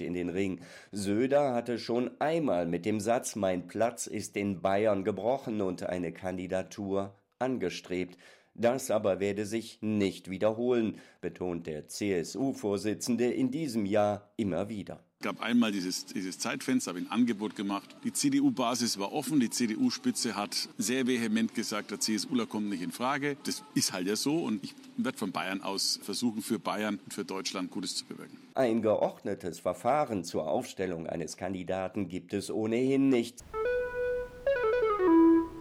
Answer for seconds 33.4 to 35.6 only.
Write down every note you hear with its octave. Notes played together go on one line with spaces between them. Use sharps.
A4
B4
C#5
B4
A4
B4
A4
G#4
F#4
E4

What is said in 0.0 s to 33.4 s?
in den Ring? Söder hatte schon einmal mit dem Satz Mein Platz ist in Bayern gebrochen und eine Kandidatur angestrebt. Das aber werde sich nicht wiederholen, betont der CSU-Vorsitzende in diesem Jahr immer wieder. Gab einmal dieses, dieses Zeitfenster, habe ein Angebot gemacht. Die CDU-Basis war offen, die CDU-Spitze hat sehr vehement gesagt, der CSUler kommt nicht in Frage. Das ist halt ja so und ich werde von Bayern aus versuchen, für Bayern und für Deutschland Gutes zu bewirken. Ein geordnetes Verfahren zur Aufstellung eines Kandidaten gibt es ohnehin nicht.